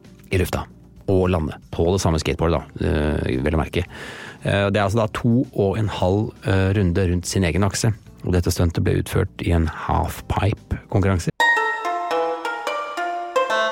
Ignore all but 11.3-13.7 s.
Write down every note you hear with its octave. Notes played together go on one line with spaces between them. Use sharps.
A#5
A4
F4
E3
A#4
D5
F4
C5
A3